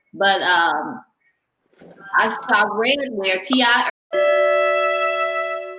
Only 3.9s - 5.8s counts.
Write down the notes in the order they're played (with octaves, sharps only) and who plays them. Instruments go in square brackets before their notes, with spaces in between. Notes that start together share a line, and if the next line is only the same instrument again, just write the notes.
[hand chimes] F#4 D5 [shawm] E5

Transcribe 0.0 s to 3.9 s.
But um, I saw read where T.I.